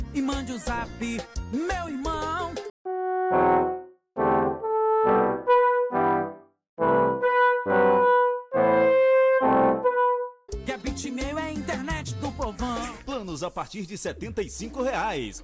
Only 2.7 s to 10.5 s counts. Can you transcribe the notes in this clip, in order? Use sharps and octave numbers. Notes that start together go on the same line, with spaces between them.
F#4
E2 B2 F#3 C4
E2 D3 A3 C4 G4
A4
C2 B2 G3 B3
B4
G2 E3 G3 B3
C2 C3 E3 A3 B4
B4
G2 F#3 C4 B4
A2 E3 B3 C5
C2 B2 A3 C4
B4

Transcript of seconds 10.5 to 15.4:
Que a Bitmail é a internet do povão. Planos a partir de 75 reais.